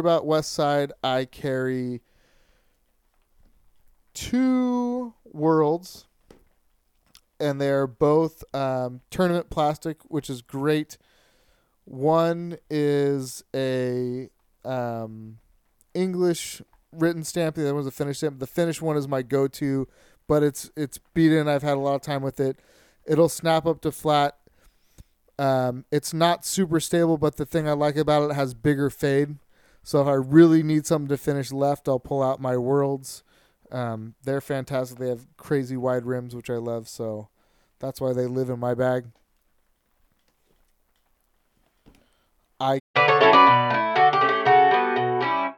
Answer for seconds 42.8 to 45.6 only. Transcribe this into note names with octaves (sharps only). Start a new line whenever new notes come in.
D3 B4 D5
A4 C#5
F#3 C#4 E4 A4 C#5
B4 D5
B2
A3 E4
D3 F#4 A4
G4
A3 C#4
G4
C#3 F#4 A4
G3 B3
B2
G3 C#4 E4